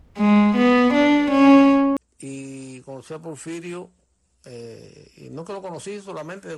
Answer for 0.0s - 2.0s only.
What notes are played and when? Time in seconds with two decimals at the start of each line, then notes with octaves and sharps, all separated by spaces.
0.18 G#3
0.56 B3
0.93 D4
1.31 C#4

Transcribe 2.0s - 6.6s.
Y conocí a Porfirio, eh, y no que lo conocí solamente de